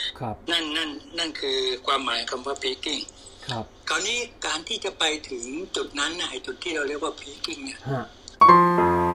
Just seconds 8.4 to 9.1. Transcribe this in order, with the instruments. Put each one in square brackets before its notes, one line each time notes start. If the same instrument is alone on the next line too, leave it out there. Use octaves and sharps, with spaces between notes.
[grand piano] C#6
F3 C6
F2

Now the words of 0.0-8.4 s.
ครับนั่นนั่นนั่นคือความหมายคำว่า peaking ครับคราวนี้การที่จะไปถึง จุดนั้นนะไอ้จุดที่เราเรียกว่า peaking เนี่ยฮะ